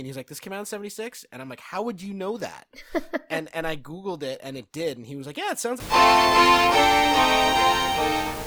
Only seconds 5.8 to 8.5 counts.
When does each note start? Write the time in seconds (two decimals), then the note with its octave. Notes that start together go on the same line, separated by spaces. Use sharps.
5.91 A3 C4 F4 A4 A5 C6
6.31 C4 F4 A4
6.72 D4 A4 G5 A#5
7.13 A3 C4 D#4 A4
7.53 C4 F4 A4
7.93 A#3 D#4 A4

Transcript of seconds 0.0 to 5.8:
He's like this came out in 76 and I'm like how would you know that? And and I googled it and it did and he was like yeah it sounds